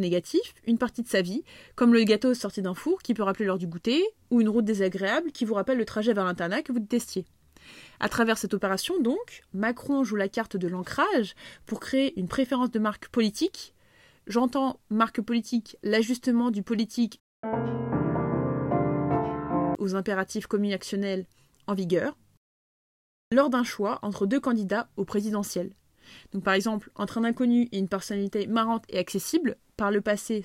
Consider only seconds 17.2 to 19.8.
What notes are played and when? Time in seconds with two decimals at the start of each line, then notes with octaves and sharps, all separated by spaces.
17.43 A3
17.52 F1 A#3
17.92 E2 D3 G3 D4
18.04 E4
18.15 A#3 D4
18.32 F1 C4 E4
18.71 E2 D3 G3 D4 F4
19.10 D2 F4 A4
19.50 D3 F3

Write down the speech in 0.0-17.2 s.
ou négatif, une partie de sa vie, comme le gâteau sorti d'un four qui peut rappeler l'heure du goûter, ou une route désagréable qui vous rappelle le trajet vers l'internat que vous détestiez. À travers cette opération, donc, Macron joue la carte de l'ancrage pour créer une préférence de marque politique. J'entends marque politique l'ajustement du politique